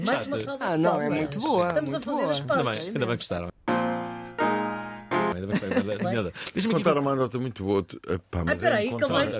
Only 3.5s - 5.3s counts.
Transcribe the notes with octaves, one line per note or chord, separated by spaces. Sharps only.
A#2 F3 C4
A#2 G#3 D#4 A#4
C3 F3 G#3